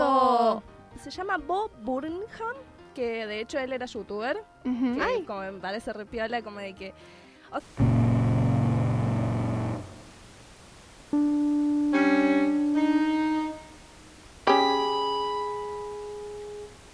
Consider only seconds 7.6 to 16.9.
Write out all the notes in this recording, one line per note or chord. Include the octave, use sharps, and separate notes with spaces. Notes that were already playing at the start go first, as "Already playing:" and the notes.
F#1 A#2 C#3
D4
G3 C#4
D#4
C#4 G4 G#4 B5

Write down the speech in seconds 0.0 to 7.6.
Bo- se llama Bob Burnham, que de hecho él era youtuber. Ujú. Que Ay, como me parece repiola, como de que... O